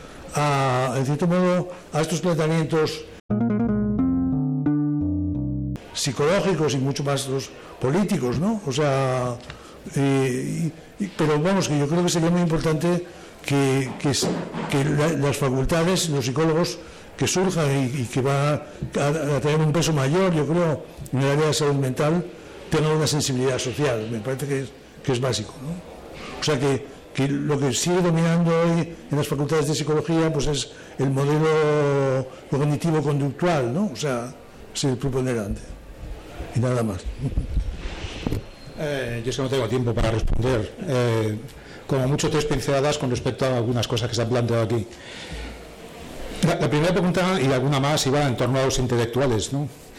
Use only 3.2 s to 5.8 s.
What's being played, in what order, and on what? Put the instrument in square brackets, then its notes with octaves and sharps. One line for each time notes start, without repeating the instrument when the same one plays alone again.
[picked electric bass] A#2 G#3
A#3
G#3
A#3
C2 G#3
F2 C4
D3
D3 D4
F2
C2